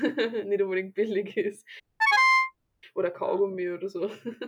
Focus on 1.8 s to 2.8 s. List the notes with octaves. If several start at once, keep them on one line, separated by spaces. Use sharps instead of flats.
A5
C#6
G#5
C6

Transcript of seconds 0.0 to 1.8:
nicht unbedingt billig ist.